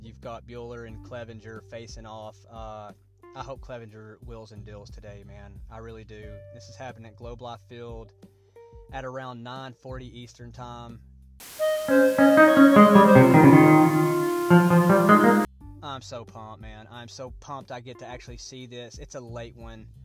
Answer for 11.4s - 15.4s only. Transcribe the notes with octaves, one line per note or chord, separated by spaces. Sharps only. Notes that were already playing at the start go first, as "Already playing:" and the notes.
D#5
C#4 C5
C#4 D#5
D#4
C#5
C#4
C#5
G#3 D#5
C#5
G3
C5
C3
F4
D#3 F4
C#3
D#3
F4
F3
F3
G3
G#3 D#4
A#3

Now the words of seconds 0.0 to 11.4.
You've got Buehler and Clevinger facing off. Uh, I hope Clevinger wills and deals today, man. I really do. This is happening at Globe Life Field at around 9:40 Eastern Time.